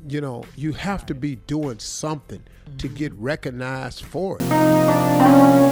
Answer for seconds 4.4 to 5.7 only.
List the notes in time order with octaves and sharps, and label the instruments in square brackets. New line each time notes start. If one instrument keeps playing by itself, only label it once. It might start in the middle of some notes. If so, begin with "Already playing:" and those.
Already playing: [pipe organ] C3 F3 A#3
[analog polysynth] D#4
D4
C4
C#4